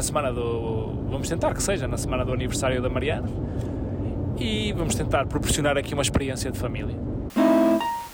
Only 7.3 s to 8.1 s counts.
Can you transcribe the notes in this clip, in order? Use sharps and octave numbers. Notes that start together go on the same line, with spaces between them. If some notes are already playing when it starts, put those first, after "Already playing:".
A2 C4 D#4 E4
A#5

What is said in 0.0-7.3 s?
semana do. Vamos tentar que seja na semana do aniversário da Mariana. E vamos tentar proporcionar aqui uma experiência de família.